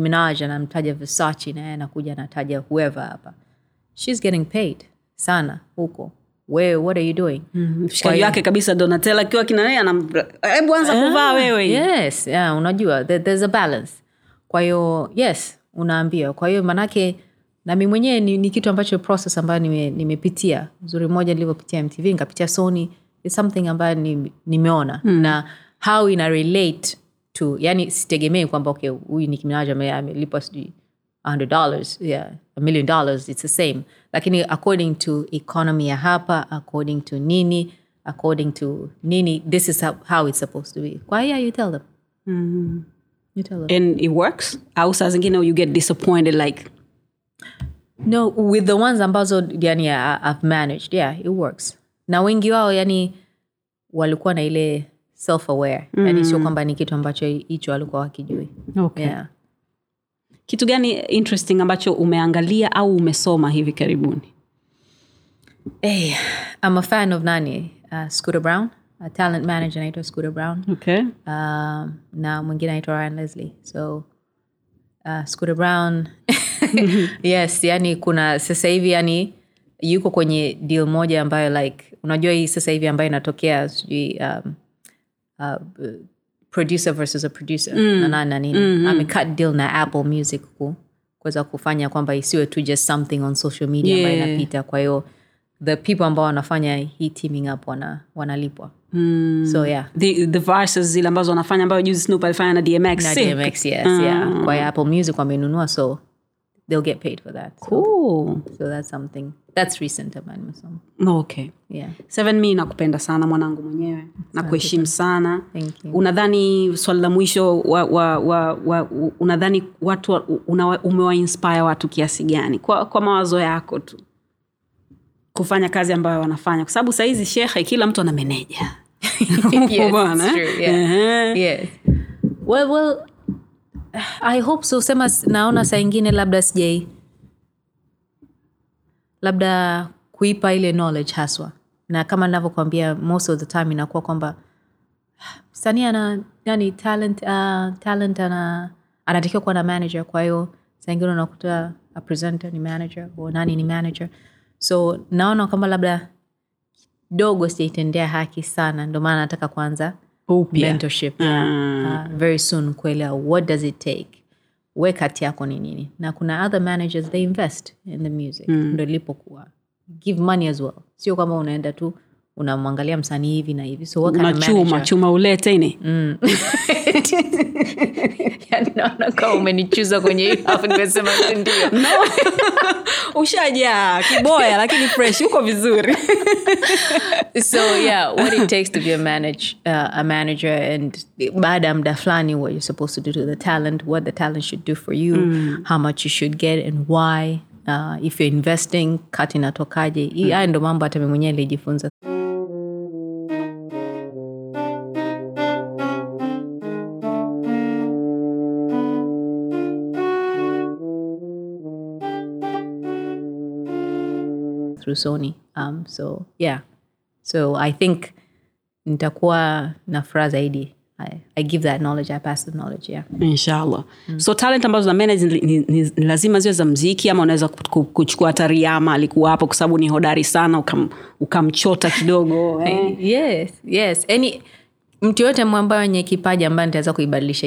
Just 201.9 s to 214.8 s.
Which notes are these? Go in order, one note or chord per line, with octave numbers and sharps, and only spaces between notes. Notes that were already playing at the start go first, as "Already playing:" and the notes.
F#3 C#4
F3
E3
D#3 D#4
C#3 D#4
C3
D4
D#4
D4
C#4
D3 C4
D#3 G#3
D3 A3
A#3
B3
F4
F#4
D3
E3
F3
D#3
D3 G4
G4
F#4
F4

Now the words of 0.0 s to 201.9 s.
Minaj anamtaja Versace naye anakuja anataja whoever hapa. She's getting paid sana huko. Wewe what are you doing? Kwa mshikaji hiyo- wake kabisa donatela akiwa kina naye hebu anza kuvaa wewe yes yeah, unajua there, there's a balance. Kwa hiyo yes unaambia kwa hiyo manake nami mwenyewe ni, ni kitu ambacho process ambayo nime- nimepitia. Zuri moja nilivyopitia mtv nikapitia sony is something ambayo ni- nimeona. Mm. na how ina relate to yani sitegemei kwamba okay huyu ni kiminaja amelipwa sijui $100 yeah a million dollars it's the same. Lakini according to economy ya hapa according to nini according to nini this is how, how it's supposed to be. Kwa hiyo you tell them. You tell them. And it works? Au saa zingine you get disappointed like no with the ones ambazo yani i've managed yeah it works na wengi wao yani walikuwa na ile self aware mm. yani sio kwamba ni kitu ambacho hicho walikuwa wakijui okay. yeah. kitu gani interesting ambacho umeangalia au umesoma hivi karibuni hey, i'm a fan of nani uh, scooter brown a talent manager anaitwa scooter brown okay. uh, na mwingine anaitwa ryan leslie so uh, scooter brown yes yani kuna sasa hivi yani yuko kwenye deal moja ambayo like unajua hii sasa hivi ambayo inatokea sijui um, uh, producer versus a producer mm. nanani na nini mm-hmm. amecut deal na apple music ku kuweza kufanya kwamba isiwe tu just something on social media ambayo inapita kwa hiyo the people ambao wanafanya hii teaming up wana, wanalipwa so yeah the, the verses zile ambazo wanafanya ambayo juzi snoop alifanya na dmx na? DMX, yes, yeah. kwa apple music wamenunua so they'll get paid for that so, Cool. so that's something. That's recent about Muslim. okay. Yeah. Seven mi nakupenda sana mwanangu mwenyewe. Na kuheshimu sana. Thank you. unadhani swali la mwisho wa, wa, wa, wa, unadhani watu una, umewainspire watu kiasi gani? Kwa, kwa mawazo yako tu. Kufanya kazi ambayo wanafanya. Kwa sababu sahizi shekhe kila mtu ana meneja. Yes, Bwana, yeah. Yes. Well well i hope so. Sema naona saa ingine labda sijai. Labda kuipa ile knowledge haswa. Na kama navyokwambia most of the time inakuwa kwamba msanii ana yani talent uh, talent ana anatakiwa kuwa na manager. Kwa hiyo saa ingine unakuta a presenter ni manager o nani ni manager. So naona kwamba labda kidogo sijaitendea haki sana. Ndio maana nataka kwanza Upya. mentorship yeah. uh, very soon kuelewa what does it take we kati yako ni nini na kuna other managers they invest in the music mm. ndo lipokuwa give money as well sio kwamba unaenda tu unamwangalia msanii hivi na hivi. So what unachuma chuma ulete ini. Yani naona kama umenichuza kwenye hiyo alafu nimesema ndio. Ushajaa kiboya lakini fresh uko vizuri. So yeah what it takes to be a manage uh, a manager and baada ya muda fulani what you're supposed to do to the talent what the talent should do for you how much you should get and why uh, if you're investing kati inatokaje? Mm. haya ndo mambo hata mi mwenyewe nilijifunza